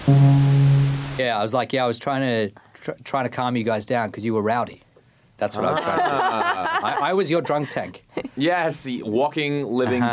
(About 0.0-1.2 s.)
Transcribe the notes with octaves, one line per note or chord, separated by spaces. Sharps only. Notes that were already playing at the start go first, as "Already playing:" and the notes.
C#3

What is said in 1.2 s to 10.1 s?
Yeah, I was like, yeah, I was trying to tr- trying to calm you guys down because you were rowdy. That's what I was trying to do. I, I was your drunk tank. Yes, walking, living Uh-huh.